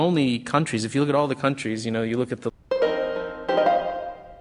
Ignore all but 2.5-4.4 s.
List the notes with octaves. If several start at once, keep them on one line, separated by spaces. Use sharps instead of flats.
C5
F3 C4 D#4 A#4 D#5
F3 C4 D#4
F3 C4 D#4 G4 C5
A#4 D#5
C5 F5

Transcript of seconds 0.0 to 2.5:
only countries, if you look at all the countries, you know, you look at the